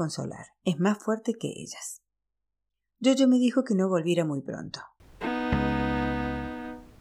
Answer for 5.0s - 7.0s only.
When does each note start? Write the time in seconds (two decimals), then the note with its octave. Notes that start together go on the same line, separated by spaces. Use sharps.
5.21 B3 D#4
5.52 C#2